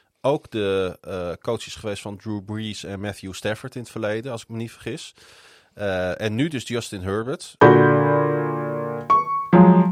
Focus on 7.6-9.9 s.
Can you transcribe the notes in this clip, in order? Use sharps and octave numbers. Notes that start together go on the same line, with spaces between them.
A#2 D3 F#4 B5 G6
C#6
F3 F#3 G#3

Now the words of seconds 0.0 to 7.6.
ook de eh, coach is geweest van Drew Brees en Matthew Stafford in het verleden, als ik me niet vergis. Eh, en nu dus Justin Herbert.